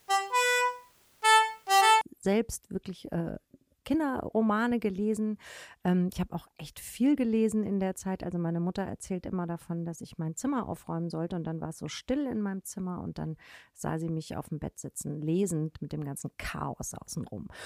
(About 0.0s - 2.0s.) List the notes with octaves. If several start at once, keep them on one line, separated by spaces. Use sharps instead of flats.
G4
B4
A4
G4
A4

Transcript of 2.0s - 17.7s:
selbst wirklich äh, Kinderromane gelesen. Ähm, ich habe auch echt viel gelesen in der Zeit. Also meine Mutter erzählt immer davon, dass ich mein Zimmer aufräumen sollte und dann war es so still in meinem Zimmer und dann sah sie mich auf dem Bett sitzen, lesend mit dem ganzen Chaos außenrum.